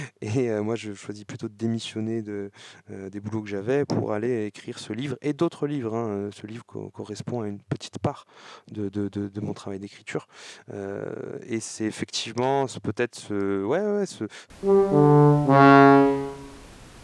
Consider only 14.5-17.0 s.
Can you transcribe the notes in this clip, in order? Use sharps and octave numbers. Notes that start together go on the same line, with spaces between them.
G3
D3
C#3